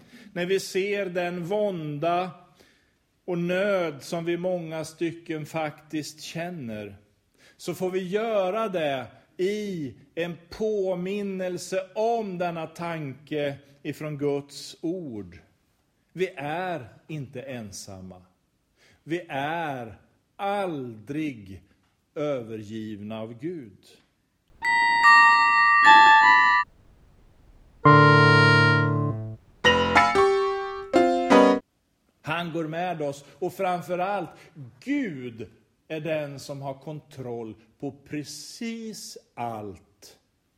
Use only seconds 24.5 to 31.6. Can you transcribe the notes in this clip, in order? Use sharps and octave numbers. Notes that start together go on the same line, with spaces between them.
A#5 B6
D6 A#6
A5 G#6 A6
B5
A2 D3 A#4 C6
F1 B4 A#6 F7 F#7
F5 G#5 B5 E6 A6 C#7
G4 C#6
C4 F4
G3 B3 C#4 A#4 B4 D#5